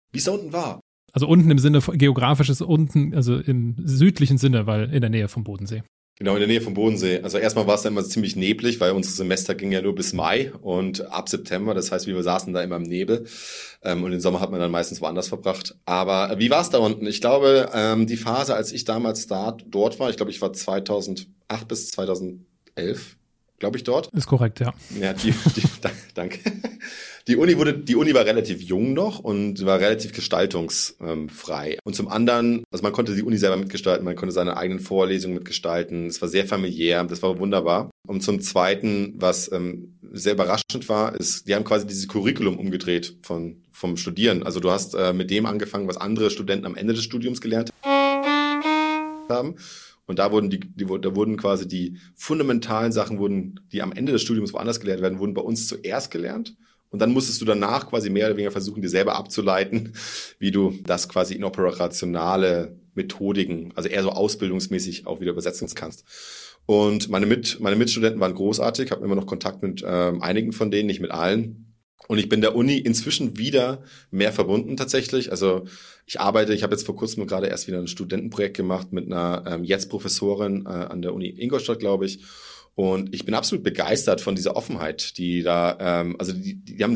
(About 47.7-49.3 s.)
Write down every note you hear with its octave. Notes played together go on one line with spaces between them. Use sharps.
C#4
D4
D#4